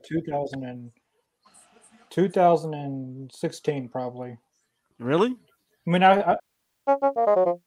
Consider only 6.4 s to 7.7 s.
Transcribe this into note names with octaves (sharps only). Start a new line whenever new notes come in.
C#4
C#4
A#3
G#3
F#3
F3